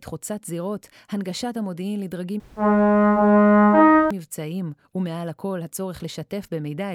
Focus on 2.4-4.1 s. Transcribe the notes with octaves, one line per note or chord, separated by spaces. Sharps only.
G#3
G#3
D#4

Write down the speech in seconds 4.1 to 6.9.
מבצעיים, ומעל הכל הצורך לשתף במידע